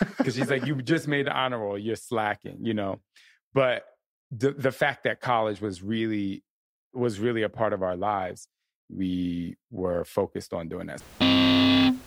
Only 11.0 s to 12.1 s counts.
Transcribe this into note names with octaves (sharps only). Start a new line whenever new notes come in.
C4 D#5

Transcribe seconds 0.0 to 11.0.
because she's like, you just made the honor roll. You're slacking, you know? But the, the fact that college was really, was really a part of our lives, we were focused on doing that.